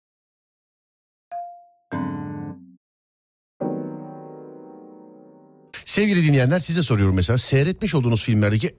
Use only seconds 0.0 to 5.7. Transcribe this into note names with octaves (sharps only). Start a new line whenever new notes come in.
F5
F2 G#2 D3 F#3 B3 C4
D#3 F#3 G3 A3 B3 C4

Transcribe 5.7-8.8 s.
Sevgili dinleyenler size soruyorum mesela seyretmiş olduğunuz filmlerdeki